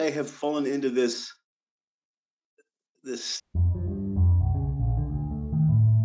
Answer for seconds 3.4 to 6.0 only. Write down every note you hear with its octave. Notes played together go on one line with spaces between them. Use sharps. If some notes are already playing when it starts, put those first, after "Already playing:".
F2
F3
G2
F2
B1
C#3
A#1
D3
D2
A3
D#3
A2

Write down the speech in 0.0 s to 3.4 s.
I have fallen into this this